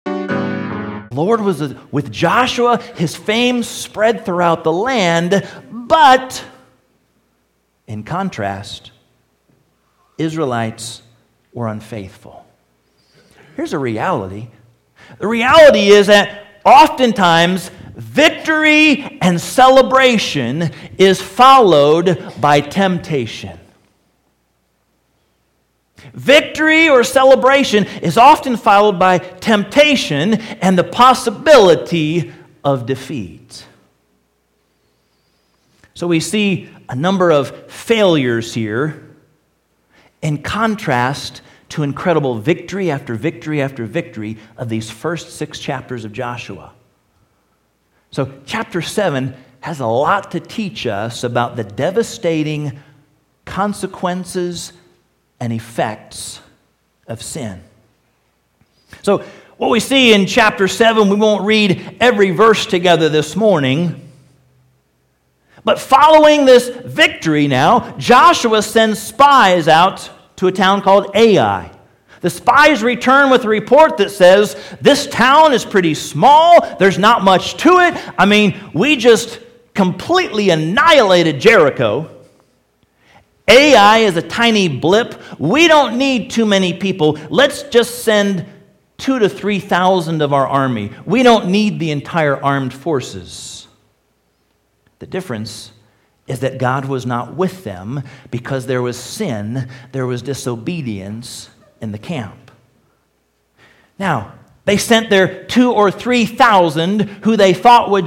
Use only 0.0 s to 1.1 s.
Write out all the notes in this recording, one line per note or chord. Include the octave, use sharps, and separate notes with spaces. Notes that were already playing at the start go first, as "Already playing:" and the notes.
G3 D4 F#4
A2 D3 G3 B3 C#5 F#6
F#2 A2 G#3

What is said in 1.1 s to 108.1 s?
Lord was with Joshua, his fame spread throughout the land, but in contrast, Israelites were unfaithful. Here's a reality the reality is that oftentimes victory and celebration is followed by temptation. Victory or celebration is often followed by temptation and the possibility of defeat. So we see a number of failures here in contrast to incredible victory after victory after victory of these first six chapters of Joshua. So, chapter 7 has a lot to teach us about the devastating consequences and effects of sin. So, what we see in chapter 7, we won't read every verse together this morning. But following this victory now, Joshua sends spies out to a town called Ai. The spies return with a report that says, This town is pretty small, there's not much to it. I mean, we just completely annihilated Jericho. Ai is a tiny blip. We don't need too many people. Let's just send two to 3,000 of our army. We don't need the entire armed forces. The difference is that God was not with them because there was sin, there was disobedience, in the camp. Now, they sent their two or three thousand who they thought would